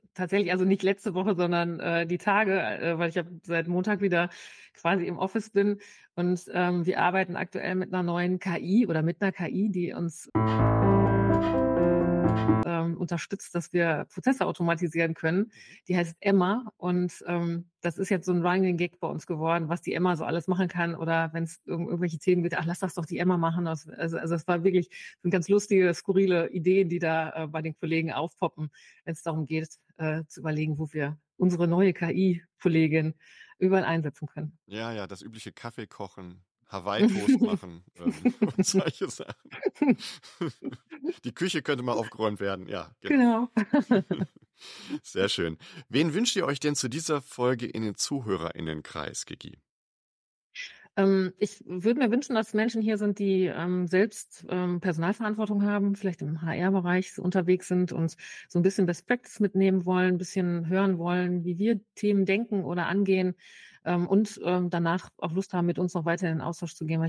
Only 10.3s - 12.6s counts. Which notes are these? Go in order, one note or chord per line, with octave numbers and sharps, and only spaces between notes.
A2
A1
G3
G3
E4
C4
F3
F3
A2
A2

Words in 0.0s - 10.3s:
tatsächlich, also nicht letzte Woche, sondern äh, die Tage, äh, weil ich ja seit Montag wieder quasi im Office bin. Und ähm, wir arbeiten aktuell mit einer neuen KI oder mit einer KI, die uns